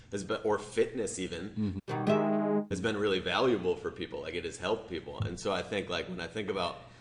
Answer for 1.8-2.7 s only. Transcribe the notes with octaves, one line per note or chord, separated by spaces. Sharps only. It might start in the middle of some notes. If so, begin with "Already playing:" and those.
B2 D#3 G3
D#3 G#3 G4 E5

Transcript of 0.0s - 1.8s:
Has been, or fitness even Mm-hmm.